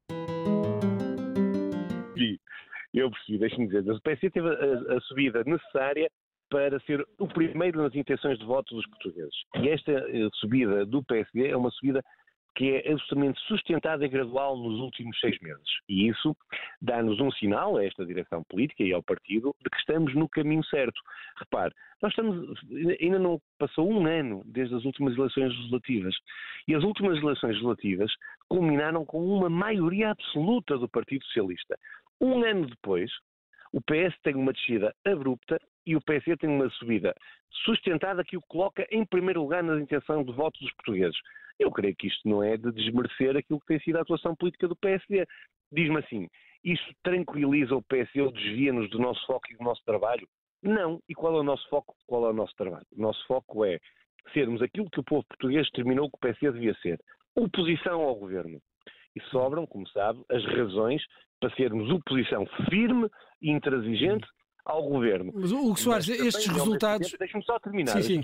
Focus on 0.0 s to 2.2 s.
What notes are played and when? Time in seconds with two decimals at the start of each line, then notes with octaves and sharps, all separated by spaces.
0.09 E3
0.28 E3
0.45 G#3
0.63 A2
0.81 G3
1.00 C4
1.18 C4
1.35 G3
1.54 D4
1.72 F3
1.90 A#3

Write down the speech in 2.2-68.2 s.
percebi, eu percebi deixe-me dizer. O PSD teve a, a subida necessária para ser o primeiro nas intenções de voto dos portugueses. E esta uh, subida do PSD é uma subida que é absolutamente sustentada e gradual nos últimos seis meses. E isso dá-nos um sinal a esta direção política e ao partido de que estamos no caminho certo. Repare, nós estamos, ainda não passou um ano desde as últimas eleições legislativas. E as últimas eleições legislativas culminaram com uma maioria absoluta do Partido Socialista. Um ano depois, o PS tem uma descida abrupta e o PSD tem uma subida sustentada que o coloca em primeiro lugar na intenção de voto dos portugueses. Eu creio que isto não é de desmerecer aquilo que tem sido a atuação política do PSD. Diz-me assim, isto tranquiliza o PSD ou desvia-nos do nosso foco e do nosso trabalho? Não. E qual é o nosso foco? Qual é o nosso trabalho? O nosso foco é sermos aquilo que o povo português determinou que o PSD devia ser. Oposição ao governo. E sobram, como sabe, as razões para sermos oposição firme e intransigente ao governo. Mas, Hugo Soares, estes resultados... Deixe-me só terminar, deixe-me